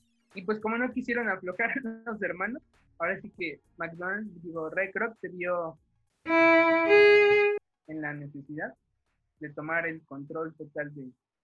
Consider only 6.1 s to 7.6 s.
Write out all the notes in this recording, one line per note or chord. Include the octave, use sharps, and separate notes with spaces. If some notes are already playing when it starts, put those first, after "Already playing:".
E4
G#4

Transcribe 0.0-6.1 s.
Y pues como no quisieron aflojar a los hermanos, ahora sí que McDonald's, digo, Ray Kroc se vio